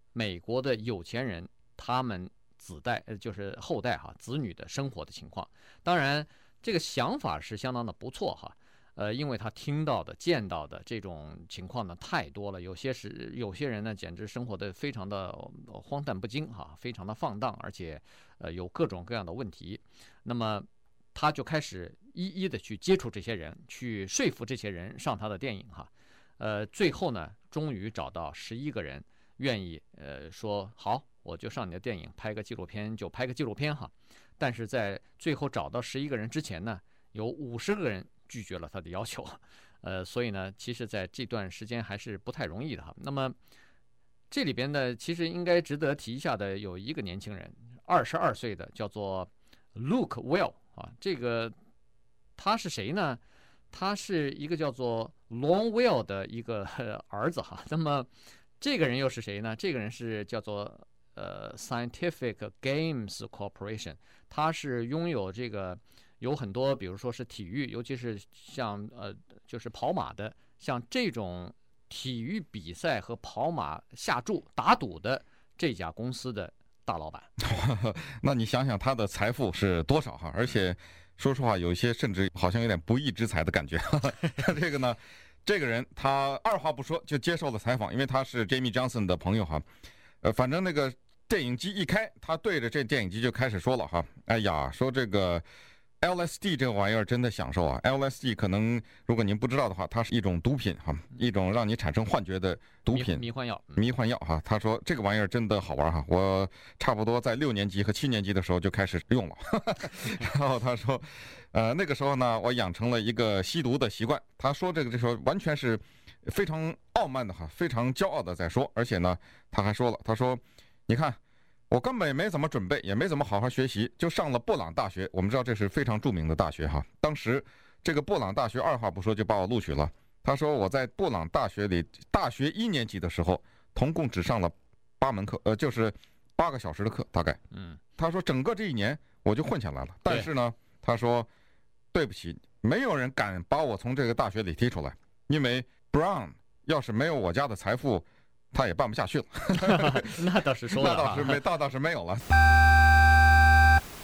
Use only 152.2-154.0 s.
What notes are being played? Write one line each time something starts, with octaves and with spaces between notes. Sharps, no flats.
D#2 G5 G6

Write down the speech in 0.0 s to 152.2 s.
美国的有钱人他们子代，呃，就是后代哈，子女的生活的情况。当然，这个想法是相当的不错哈，呃，因为他听到的、见到的这种情况呢太多了，有些是有些人呢，简直生活的非常的荒诞不经哈，非常的放荡，而且呃有各种各样的问题。那么他就开始一一的去接触这些人，去说服这些人上他的电影哈。呃，最后呢，终于找到十一个人愿意，呃，说好，我就上你的电影，拍个纪录片就拍个纪录片哈。但是在最后找到十一个人之前呢，有五十个人拒绝了他的要求，呃，所以呢，其实在这段时间还是不太容易的哈。那么这里边呢，其实应该值得提一下的有一个年轻人，二十二岁的，叫做 Luke Well 啊，这个 他是谁呢？他是一个叫做 Long Well 的一个 儿子哈，那么这个人又是谁呢？这个人是叫做呃 Scientific Games Corporation，他是拥有这个有很多，比如说是体育，尤其是像呃就是跑马的，像这种体育比赛和跑马下注打赌的这家公司的大老板。那你想想他的财富是多少哈？而且。说实话，有一些甚至好像有点不义之财的感觉。这个呢，这个人他二话不说就接受了采访，因为他是 Jamie Johnson 的朋友哈。呃，反正那个电影机一开，他对着这电影机就开始说了哈。哎呀，说这个 LSD 这个玩意儿真的享受啊！LSD 可能如果您不知道的话，它是一种毒品哈，一种让你产生幻觉的毒品，迷幻药，迷幻药哈。他说这个玩意儿真的好玩哈，我差不多在六年级和七年级的时候就开始用了。然后他说，呃，那个时候呢，我养成了一个吸毒的习惯。他说这个这时候完全是非常傲慢的哈，非常骄傲的在说，而且呢，他还说了，他说，你看。我根本也没怎么准备，也没怎么好好学习，就上了布朗大学。我们知道这是非常著名的大学哈。当时这个布朗大学二话不说就把我录取了。他说我在布朗大学里大学一年级的时候，同共只上了八门课，呃，就是八个小时的课，大概。嗯。他说整个这一年我就混下来了。但是呢，他说对不起，没有人敢把我从这个大学里踢出来，因为 Brown 要是没有我家的财富。他也办不下去了，那倒是说，那倒是没，那倒是没有了。